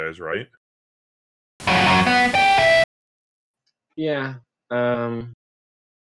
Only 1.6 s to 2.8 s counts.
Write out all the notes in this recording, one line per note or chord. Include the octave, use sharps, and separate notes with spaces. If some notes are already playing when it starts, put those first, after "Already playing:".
F2 F#3
F#2 F#3
B3
G#4 G5
C2 E5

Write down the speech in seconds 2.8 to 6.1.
Yeah. Um